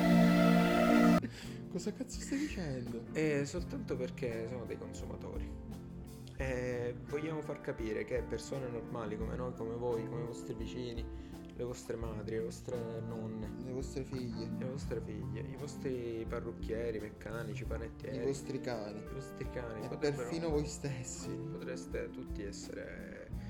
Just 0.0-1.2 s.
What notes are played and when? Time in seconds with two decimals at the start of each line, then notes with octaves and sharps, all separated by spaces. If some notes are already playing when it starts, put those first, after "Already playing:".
Already playing: F3 A#3 D4 E5 F5
0.15 E5
0.44 D#5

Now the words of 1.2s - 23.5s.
cosa cazzo stai dicendo? e soltanto perché sono dei consumatori. E vogliamo far capire che persone normali come noi, come voi, come i vostri vicini, le vostre madri, le vostre nonne, le vostre figlie. Le vostre figlie, i vostri parrucchieri, meccanici, panettieri, i vostri cani. I vostri cani, e perfino voi stessi. Potreste tutti essere